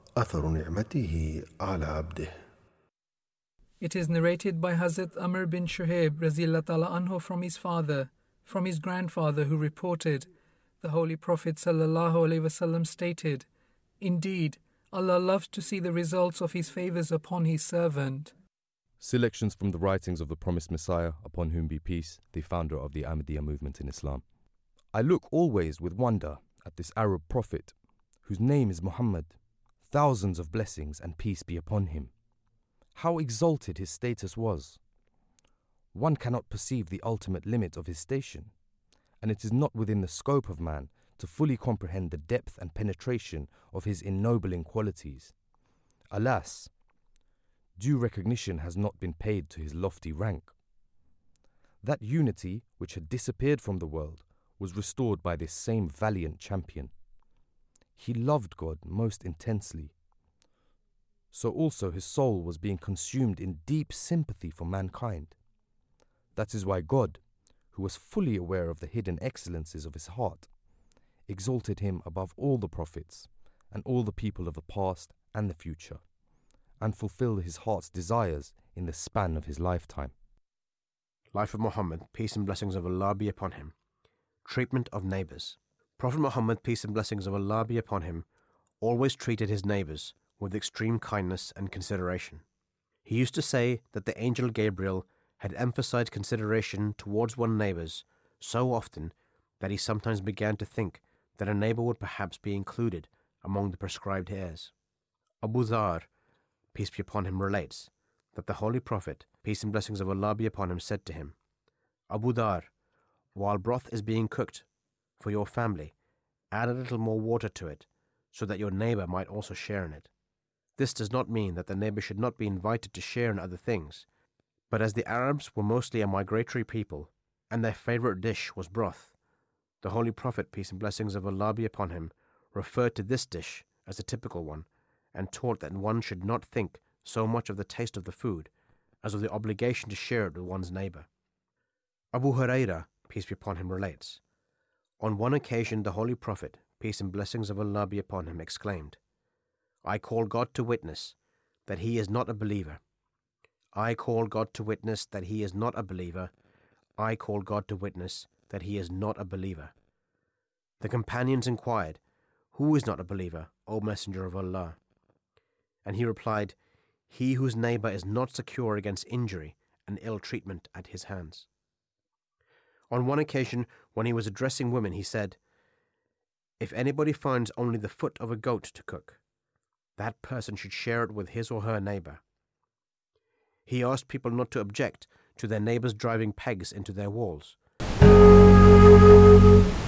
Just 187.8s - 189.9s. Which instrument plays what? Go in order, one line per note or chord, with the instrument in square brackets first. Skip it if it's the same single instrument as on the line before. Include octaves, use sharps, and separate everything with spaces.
[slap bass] F#1 [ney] G#4